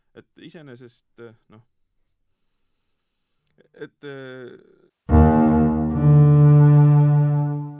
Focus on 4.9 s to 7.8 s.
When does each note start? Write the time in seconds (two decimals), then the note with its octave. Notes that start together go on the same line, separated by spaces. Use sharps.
5.10 D#2
5.92 D3